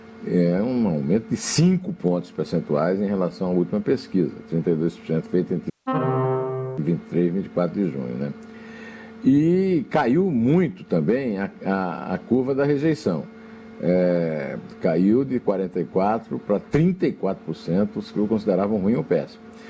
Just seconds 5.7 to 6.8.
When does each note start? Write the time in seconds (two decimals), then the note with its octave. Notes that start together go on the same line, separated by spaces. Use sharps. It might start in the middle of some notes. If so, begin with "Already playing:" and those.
5.88 C4
5.93 D#3
5.99 C3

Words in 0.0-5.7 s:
É um aumento de 5 pontos percentuais em relação à última pesquisa, 32% feita entre